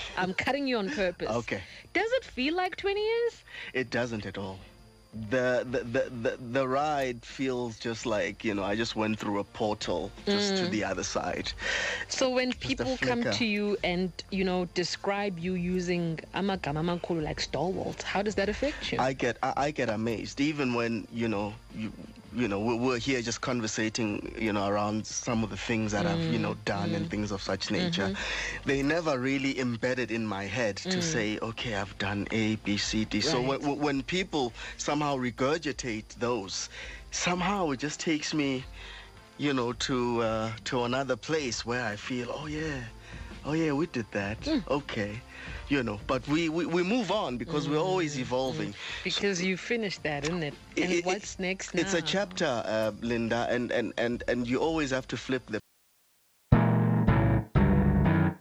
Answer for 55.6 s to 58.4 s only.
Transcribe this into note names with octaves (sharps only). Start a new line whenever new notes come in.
A#2 E3 G#3
B1 A2 C#3 E3
G1 C#2 G2 F#3
F#2 D#3 E3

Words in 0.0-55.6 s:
I'm cutting you on purpose. Okay. Does it feel like 20 years? It doesn't at all. The, the the the ride feels just like you know I just went through a portal just Mm. to the other side. So when people come to you and, you know, describe you using amagama amankulu like stalwart, how does that affect you? I get I, I get amazed even when you know you you know we're, we're here just conversating you know around some of the things that I've you know mm, done and mm. things of such nature. Mm-hmm. They never really embedded in my head to mm. say okay I've done A B C D. So Right. when, when people somehow regurgitate those, somehow it just takes me you know to uh, to another place where I feel oh yeah. Oh yeah we did that. Okay you know but we, we we move on because we're always evolving because you finished that, isn't it? And it- what's it- next now? It's a chapter, uh, Linda, and, and, and, and you always have to flip the